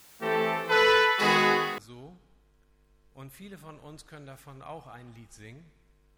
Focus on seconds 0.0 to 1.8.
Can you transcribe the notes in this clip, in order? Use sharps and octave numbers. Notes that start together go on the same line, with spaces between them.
E3 A3 C4 G4 A4
A4 B4
D#3 G#3 B3 F#4 G#4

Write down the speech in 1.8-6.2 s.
so, und viele von uns können davon auch ein Lied singen,